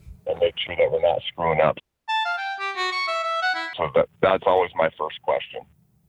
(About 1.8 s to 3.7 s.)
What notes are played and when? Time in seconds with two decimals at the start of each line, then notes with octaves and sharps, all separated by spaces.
2.09 A5
2.25 F5
2.38 G5
2.60 G4
2.76 F#4
2.92 C#6
3.08 E5
3.24 E5
3.42 F#5
3.55 E4